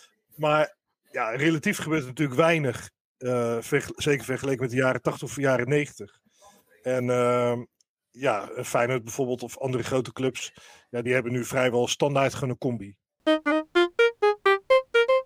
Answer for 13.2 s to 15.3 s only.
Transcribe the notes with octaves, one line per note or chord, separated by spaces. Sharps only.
D#4
D4
D#4
F4
A#4
G#4
G4
C5
A#4
C5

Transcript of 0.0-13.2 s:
Maar ja, relatief gebeurt er natuurlijk weinig. Uh, zeker vergeleken met de jaren 80 of de jaren 90. En uh, ja, Feyenoord bijvoorbeeld of andere grote clubs, ja, die hebben nu vrijwel standaard gewoon een combi.